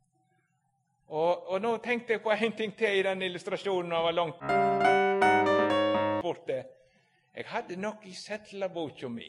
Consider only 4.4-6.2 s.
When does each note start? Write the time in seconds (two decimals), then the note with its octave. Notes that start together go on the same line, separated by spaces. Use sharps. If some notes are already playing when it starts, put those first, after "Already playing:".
Already playing: C#2
4.49 G3 F5
4.80 F5
4.85 G3 F#5
5.21 G#2 F#5
5.46 D5
5.58 G#2
5.70 C#5
5.94 G#2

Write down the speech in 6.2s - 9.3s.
borte. Jeg hadde noe i settlerboka mi.